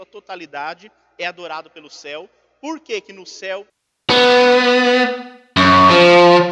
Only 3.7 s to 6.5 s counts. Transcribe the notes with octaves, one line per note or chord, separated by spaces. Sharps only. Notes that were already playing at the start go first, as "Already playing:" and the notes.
B3
F#2
F3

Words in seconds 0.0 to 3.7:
totalidade é adorado pelo céu. Por que, que no céu